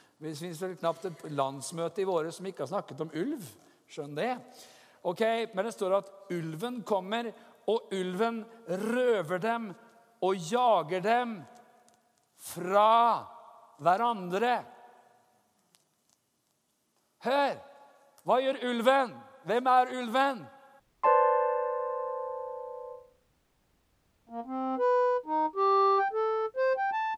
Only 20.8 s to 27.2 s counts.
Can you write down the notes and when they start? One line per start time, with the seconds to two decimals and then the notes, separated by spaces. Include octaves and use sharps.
21.04 B4 C5 D5 A5 C6
24.29 A#3
24.46 C4
24.78 B4
25.26 D#4
25.56 G4
25.98 G5
26.13 A4
26.57 C5
26.77 G5
26.93 A5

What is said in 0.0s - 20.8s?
Det fins vel knapt et landsmøte i våre som ikke har snakket om ulv. Skjønn det. Ok, Men det står at ulven kommer, og ulven røver dem og jager dem fra hverandre. Hør! Hva gjør ulven? Hvem er ulven?